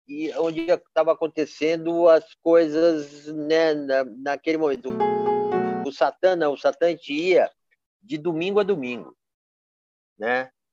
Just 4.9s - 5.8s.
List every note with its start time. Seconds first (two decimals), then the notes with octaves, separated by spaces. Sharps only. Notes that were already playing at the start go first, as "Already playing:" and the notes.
Already playing: B2 F#3 A3
5.00 G#4
5.26 G#4
5.52 B2 F#3 A3 F#4